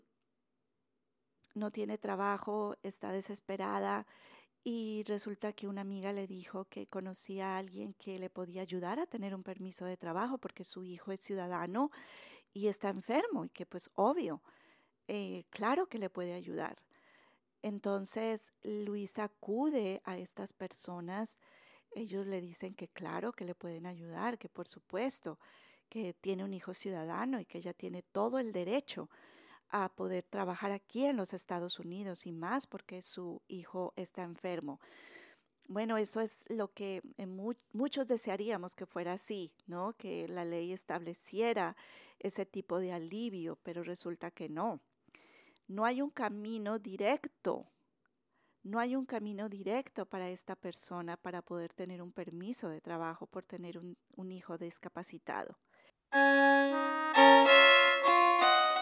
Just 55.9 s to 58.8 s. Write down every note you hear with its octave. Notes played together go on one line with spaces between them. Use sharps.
C#4 G#5
D#4
C#4 A#4 A5
F4 C#5 E5
F4 C#6
D#5 F#5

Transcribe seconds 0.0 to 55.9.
no tiene trabajo, está desesperada y resulta que una amiga le dijo que conocía a alguien que le podía ayudar a tener un permiso de trabajo porque su hijo es ciudadano y está enfermo y que pues obvio, eh, claro que le puede ayudar. Entonces Luisa acude a estas personas, ellos le dicen que claro que le pueden ayudar, que por supuesto, que tiene un hijo ciudadano y que ella tiene todo el derecho a poder trabajar aquí en los Estados Unidos y más porque su hijo está enfermo. Bueno, eso es lo que muchos desearíamos que fuera así, ¿no? Que la ley estableciera ese tipo de alivio, pero resulta que no. No hay un camino directo, no hay un camino directo para esta persona para poder tener un permiso de trabajo por tener un, un hijo discapacitado.